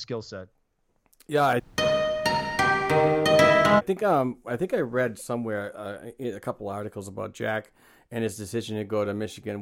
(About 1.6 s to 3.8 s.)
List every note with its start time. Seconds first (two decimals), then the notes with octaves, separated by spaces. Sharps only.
1.78 D#5
2.26 A#5
2.59 G4
2.90 D#3
3.26 D#5
3.39 E4
3.65 G#3